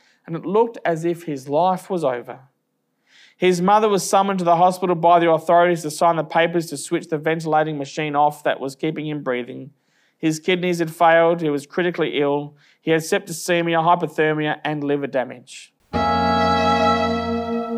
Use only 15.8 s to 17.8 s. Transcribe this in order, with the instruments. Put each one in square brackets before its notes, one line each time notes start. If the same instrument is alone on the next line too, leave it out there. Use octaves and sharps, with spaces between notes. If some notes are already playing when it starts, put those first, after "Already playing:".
[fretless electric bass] F2 [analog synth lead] A#3 [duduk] C#4 [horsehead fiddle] E5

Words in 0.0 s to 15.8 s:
and it looked as if his life was over. His mother was summoned to the hospital by the authorities to sign the papers to switch the ventilating machine off that was keeping him breathing. His kidneys had failed, he was critically ill, he had septicemia, hypothermia, and liver damage.